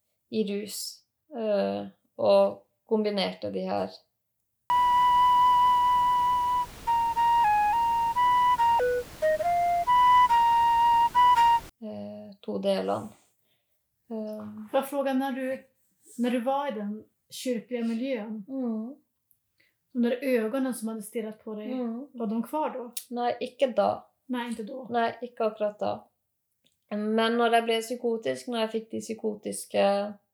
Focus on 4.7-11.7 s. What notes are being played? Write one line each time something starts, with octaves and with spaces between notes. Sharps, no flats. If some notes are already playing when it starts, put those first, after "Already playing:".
Already playing: B5
A#5
A#5
G#5
A#5
B5
A#5
B4
D#5
D#5
F5
B5
A#5
B5
A#5